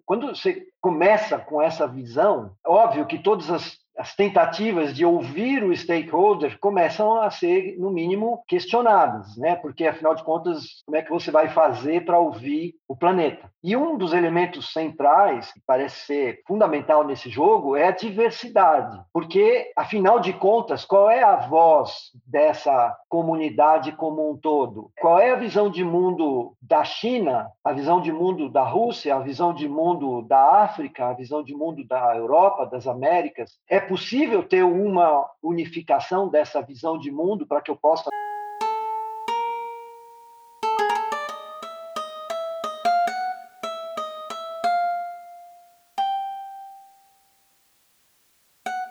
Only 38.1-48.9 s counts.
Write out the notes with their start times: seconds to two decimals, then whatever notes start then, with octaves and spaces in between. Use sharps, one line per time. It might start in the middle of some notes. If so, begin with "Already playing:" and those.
Already playing: G#4
38.61 A4
39.28 A#4
40.63 A4
40.79 G#4
40.89 A#4
40.95 A4
41.12 D5
41.29 D#5
41.62 E5
41.96 D#5
42.30 E5
42.64 D#5
42.85 F5
43.07 F#5
43.63 E5
43.97 D#5
44.30 E5
44.64 F5
45.98 G5
48.66 F#5